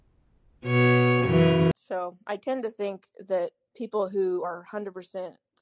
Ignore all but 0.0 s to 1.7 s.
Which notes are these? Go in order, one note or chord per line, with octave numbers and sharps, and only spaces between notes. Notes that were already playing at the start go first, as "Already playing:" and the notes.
B2 C#5
F#2 C#3 E3